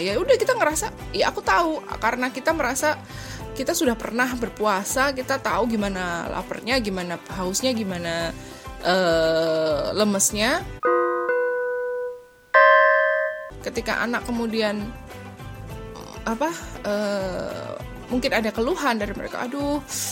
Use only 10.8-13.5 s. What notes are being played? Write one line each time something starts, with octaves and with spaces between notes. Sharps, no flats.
F4 B4 D#6
B4
C#5 D#5 C6 G6 A6 B6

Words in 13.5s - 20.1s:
Ketika anak kemudian apa uh, mungkin ada keluhan dari mereka. Aduh